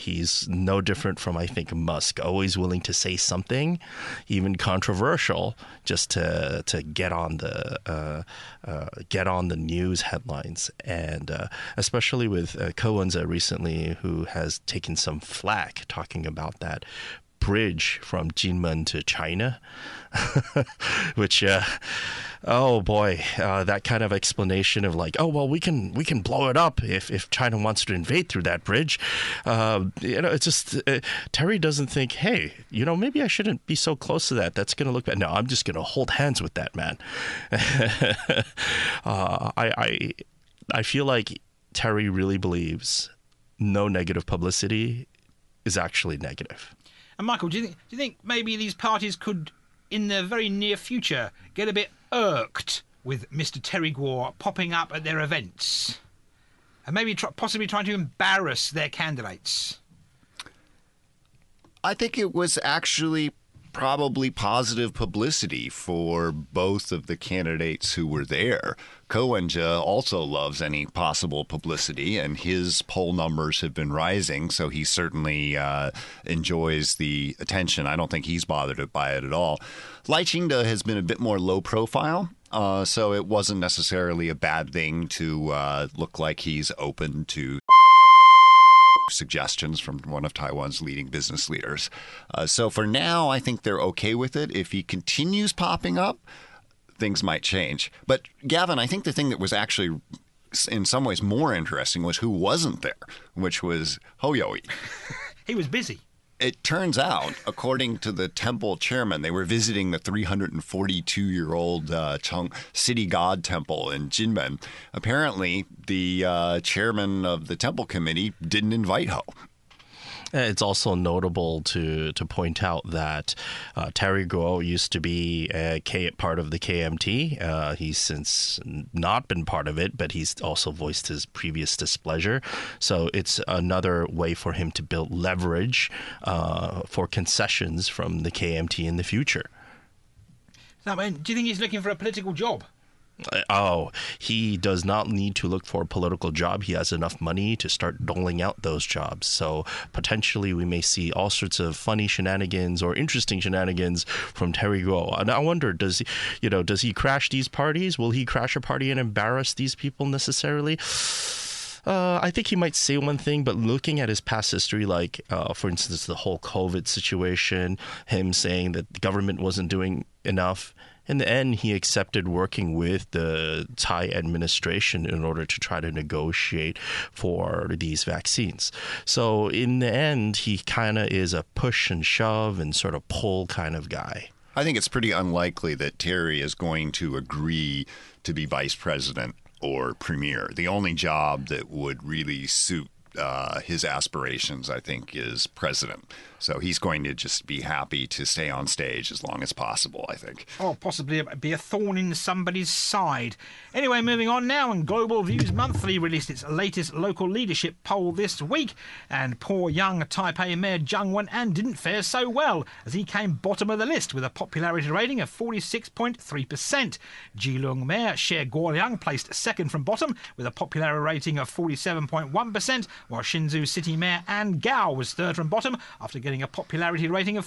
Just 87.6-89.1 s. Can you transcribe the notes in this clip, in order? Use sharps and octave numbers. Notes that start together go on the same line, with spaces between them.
C6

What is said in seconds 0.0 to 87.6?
He's no different from I think Musk, always willing to say something, even controversial, just to to get on the uh, uh, get on the news headlines, and uh, especially with uh, Wen-je recently, who has taken some flack talking about that bridge from Jinmen to China, which, uh, oh boy, uh, that kind of explanation of like, oh well, we can we can blow it up if, if China wants to invade through that bridge. Uh, you know, it's just uh, Terry doesn't think, hey, you know, maybe I shouldn't be so close to that. That's going to look bad. No, I'm just going to hold hands with that man. Uh, I, I I feel like Terry really believes no negative publicity is actually negative. And Michael, do you think do you think maybe these parties could, in the very near future, get a bit irked with Mr. Terry Guo popping up at their events, and maybe possibly trying to embarrass their candidates? I think it was actually probably positive publicity for both of the candidates who were there. Ko Wen-je also loves any possible publicity, and his poll numbers have been rising, so he certainly uh, enjoys the attention. I don't think he's bothered by it at all. Lai Ching-te has been a bit more low profile. Uh, so it wasn't necessarily a bad thing to uh, look like he's open to